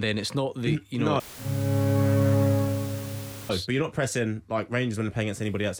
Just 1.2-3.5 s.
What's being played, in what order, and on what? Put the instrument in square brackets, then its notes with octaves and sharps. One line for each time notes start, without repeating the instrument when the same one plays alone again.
[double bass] G#2 C#3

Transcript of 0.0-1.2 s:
Then it's not the you know.